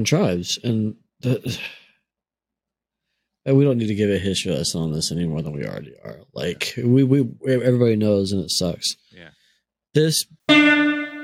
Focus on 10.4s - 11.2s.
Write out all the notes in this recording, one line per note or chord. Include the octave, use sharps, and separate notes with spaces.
D4